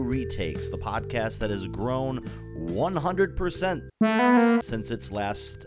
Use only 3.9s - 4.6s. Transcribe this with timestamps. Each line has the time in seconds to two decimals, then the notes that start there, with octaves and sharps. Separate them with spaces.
4.01 A3
4.19 B3
4.37 A#3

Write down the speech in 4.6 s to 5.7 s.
since its last